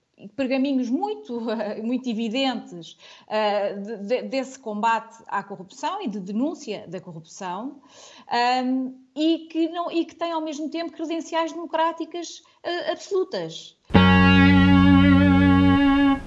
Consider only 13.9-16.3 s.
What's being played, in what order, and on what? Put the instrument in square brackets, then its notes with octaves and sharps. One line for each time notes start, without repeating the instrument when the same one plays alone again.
[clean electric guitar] F#2 [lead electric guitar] C#4